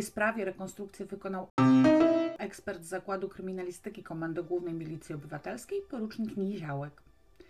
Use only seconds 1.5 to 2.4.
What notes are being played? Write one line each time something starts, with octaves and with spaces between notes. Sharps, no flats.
C3
D#4
E4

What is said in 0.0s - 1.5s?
sprawie rekonstrukcję wykonał